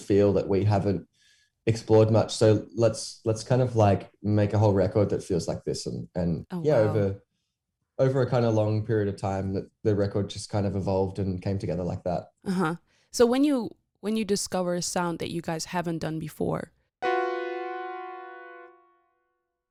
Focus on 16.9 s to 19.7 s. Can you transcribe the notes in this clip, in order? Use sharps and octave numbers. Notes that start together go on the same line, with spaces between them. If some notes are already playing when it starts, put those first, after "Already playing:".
F4 F#4 B4 F#5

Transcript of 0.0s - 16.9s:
feel that we haven't explored much so let's let's kind of like make a whole record that feels like this and and Oh, yeah wow. over over a kind of long period of time that the record just kind of evolved and came together like that Uh-huh. So when you when you discover a sound that you guys haven't done before,